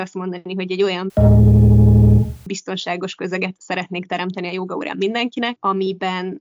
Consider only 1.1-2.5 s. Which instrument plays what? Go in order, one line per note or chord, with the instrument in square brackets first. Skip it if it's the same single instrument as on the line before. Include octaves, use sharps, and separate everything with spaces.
[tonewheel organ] D2 A2 G#3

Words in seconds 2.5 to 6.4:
biztonságos közeget szeretnék teremteni a jogaórán mindenkinek, amiben